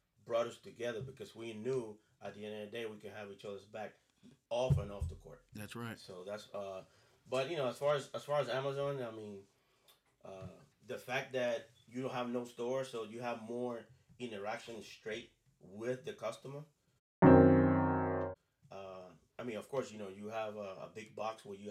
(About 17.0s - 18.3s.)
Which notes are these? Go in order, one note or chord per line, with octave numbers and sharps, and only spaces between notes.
F#2 D#3 C4